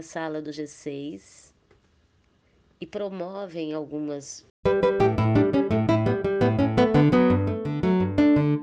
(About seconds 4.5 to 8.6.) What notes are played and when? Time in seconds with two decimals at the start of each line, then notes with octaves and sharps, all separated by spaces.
4.65 G3 B4
4.83 G3 B4
5.00 A2 G4
5.18 A2 E4
5.35 G3 D4
5.53 G3 C#4
5.71 A2 A3
5.89 A2 E4
6.06 G3 B3
6.24 G3
6.41 A2 B3
6.59 A2 C#4
6.77 A3 B3
6.94 D3 B3
7.12 F#3 B3
7.30 G2
7.47 A3
7.65 D3
7.83 F#3 A3
8.00 G2
8.18 A3 D4
8.36 D3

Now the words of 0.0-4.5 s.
a sala do G6 e promovem algumas